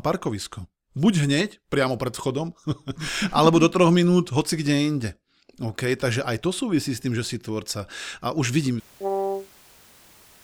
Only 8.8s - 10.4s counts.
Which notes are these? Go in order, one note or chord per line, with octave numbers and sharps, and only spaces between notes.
G3